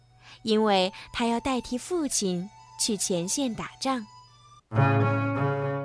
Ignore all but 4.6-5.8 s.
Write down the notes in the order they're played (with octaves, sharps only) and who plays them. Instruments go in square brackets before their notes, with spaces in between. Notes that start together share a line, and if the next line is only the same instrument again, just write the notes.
[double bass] A2 C#3
C#4
C#3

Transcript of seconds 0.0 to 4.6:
因为她要代替父亲去前线打仗。